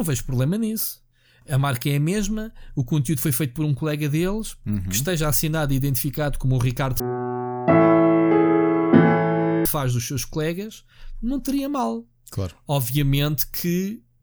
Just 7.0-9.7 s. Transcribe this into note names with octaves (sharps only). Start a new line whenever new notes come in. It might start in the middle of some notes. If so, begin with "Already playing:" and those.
Already playing: B2
A2 E3 E5
G#4
A2 E3